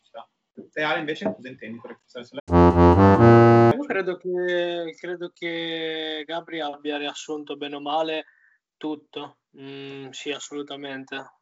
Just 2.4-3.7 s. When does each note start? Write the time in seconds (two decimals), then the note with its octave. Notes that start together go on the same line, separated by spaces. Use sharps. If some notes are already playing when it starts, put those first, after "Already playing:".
2.50 F2
2.73 F2
2.95 G2
3.17 A#2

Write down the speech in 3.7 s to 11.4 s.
Io credo che, credo che Gabri abbia riassunto bene o male tutto. Mm, sì, assolutamente.